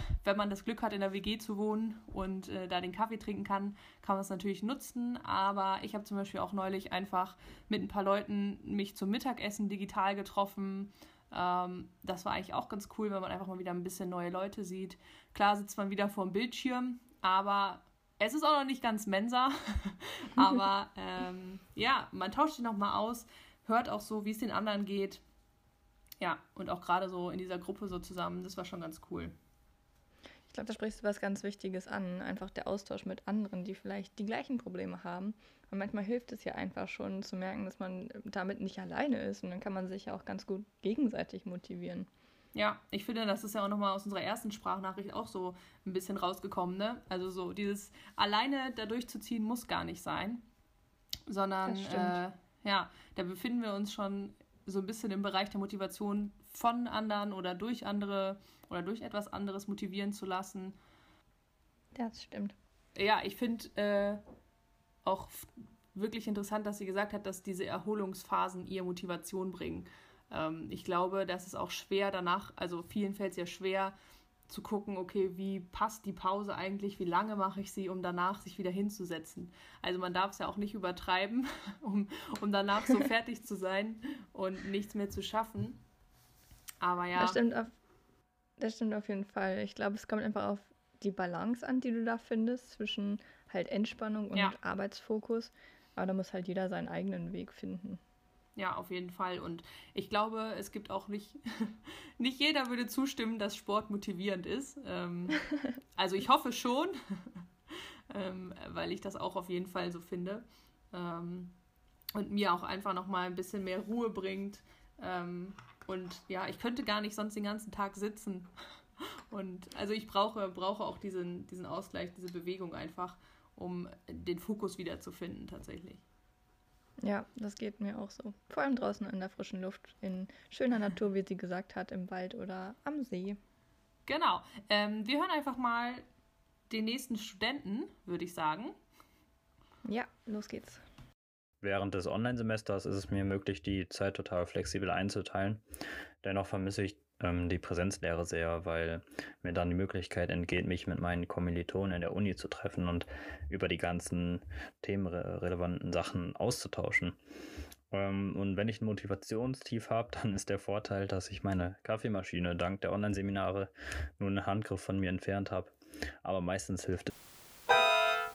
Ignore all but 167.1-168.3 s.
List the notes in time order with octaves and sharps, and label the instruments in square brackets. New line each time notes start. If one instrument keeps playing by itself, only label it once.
[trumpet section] A4 F5 [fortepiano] B4 G5 B5 [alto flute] E5 [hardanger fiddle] D#6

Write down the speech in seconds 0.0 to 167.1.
wenn man das Glück hat, in der WG zu wohnen und äh, da den Kaffee trinken kann, kann man es natürlich nutzen. Aber ich habe zum Beispiel auch neulich einfach mit ein paar Leuten mich zum Mittagessen digital getroffen. Ähm, das war eigentlich auch ganz cool, wenn man einfach mal wieder ein bisschen neue Leute sieht. Klar sitzt man wieder vor dem Bildschirm, aber es ist auch noch nicht ganz Mensa. aber ähm, ja, man tauscht sich nochmal aus, hört auch so, wie es den anderen geht. Ja, und auch gerade so in dieser Gruppe so zusammen, das war schon ganz cool. Ich glaube, da sprichst du was ganz Wichtiges an. Einfach der Austausch mit anderen, die vielleicht die gleichen Probleme haben. Und manchmal hilft es ja einfach schon zu merken, dass man damit nicht alleine ist. Und dann kann man sich ja auch ganz gut gegenseitig motivieren. Ja, ich finde, das ist ja auch nochmal aus unserer ersten Sprachnachricht auch so ein bisschen rausgekommen, ne? Also so dieses alleine da durchzuziehen muss gar nicht sein. Sondern äh, ja, da befinden wir uns schon so ein bisschen im Bereich der Motivation von anderen oder durch andere oder durch etwas anderes motivieren zu lassen. Das stimmt. Ja, ich finde äh, auch wirklich interessant, dass sie gesagt hat, dass diese Erholungsphasen ihr Motivation bringen. Ähm, ich glaube, das ist auch schwer danach, also vielen fällt es ja schwer, zu gucken, okay, wie passt die Pause eigentlich, wie lange mache ich sie, um danach sich wieder hinzusetzen. Also man darf es ja auch nicht übertreiben, um, um danach so fertig zu sein und nichts mehr zu schaffen. Aber ja. Das stimmt auf, das stimmt auf jeden Fall. Ich glaube, es kommt einfach auf die Balance an, die du da findest, zwischen halt Entspannung und ja. Arbeitsfokus. Aber da muss halt jeder seinen eigenen Weg finden. Ja, auf jeden Fall. Und ich glaube, es gibt auch nicht, nicht jeder würde zustimmen, dass Sport motivierend ist. Ähm, also ich hoffe schon, ähm, weil ich das auch auf jeden Fall so finde. Ähm, und mir auch einfach nochmal ein bisschen mehr Ruhe bringt. Ähm, und ja, ich könnte gar nicht sonst den ganzen Tag sitzen. Und also ich brauche, brauche auch diesen, diesen Ausgleich, diese Bewegung einfach, um den Fokus wiederzufinden tatsächlich. Ja, das geht mir auch so. Vor allem draußen in der frischen Luft, in schöner Natur, wie sie gesagt hat, im Wald oder am See. Genau. Ähm, wir hören einfach mal den nächsten Studenten, würde ich sagen. Ja, los geht's. Während des Online-Semesters ist es mir möglich, die Zeit total flexibel einzuteilen. Dennoch vermisse ich ähm, die Präsenzlehre sehr, weil mir dann die Möglichkeit entgeht, mich mit meinen Kommilitonen in der Uni zu treffen und über die ganzen themenrelevanten Sachen auszutauschen. Ähm, und wenn ich ein Motivationstief habe, dann ist der Vorteil, dass ich meine Kaffeemaschine dank der Online-Seminare nur einen Handgriff von mir entfernt habe. Aber meistens hilft